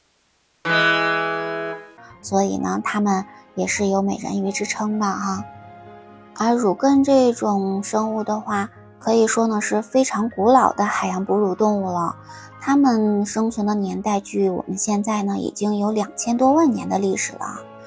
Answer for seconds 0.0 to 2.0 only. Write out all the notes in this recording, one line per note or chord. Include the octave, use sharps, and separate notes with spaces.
E3 G#3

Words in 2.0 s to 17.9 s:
所以呢，它们也是有美人鱼之称的哈。而乳根这种生物的话，可以说呢是非常古老的海洋哺乳动物了，它们生存的年代距我们现在呢已经有两千多万年的历史了，